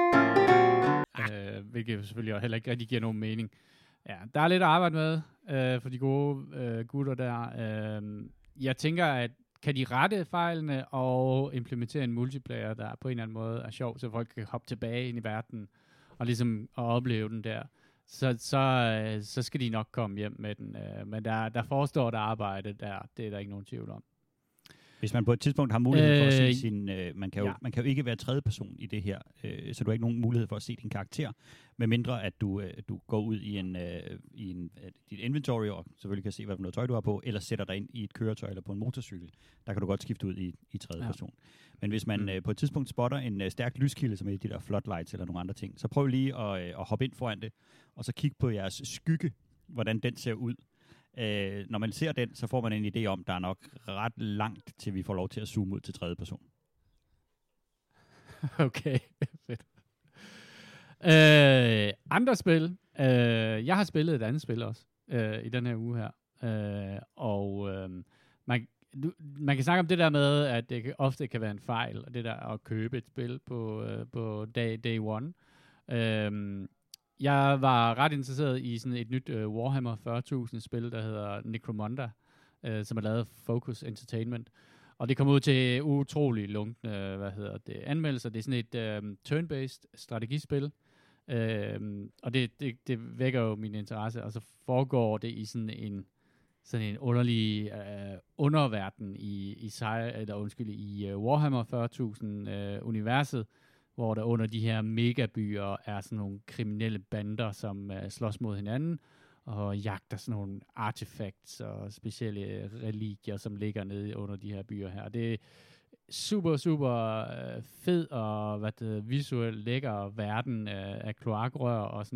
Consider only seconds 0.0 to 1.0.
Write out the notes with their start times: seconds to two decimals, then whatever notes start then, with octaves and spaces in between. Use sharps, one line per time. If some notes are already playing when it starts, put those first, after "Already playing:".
Already playing: F4
0.12 A2 F3 A#3 C#4
0.36 G4
0.47 A#2 G3 C4 F#4
0.82 D3 F#3 B3